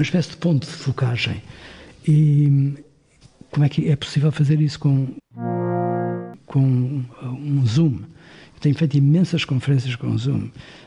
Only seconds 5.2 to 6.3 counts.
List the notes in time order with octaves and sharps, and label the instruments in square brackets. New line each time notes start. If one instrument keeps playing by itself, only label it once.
[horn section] A#2 F3 A#3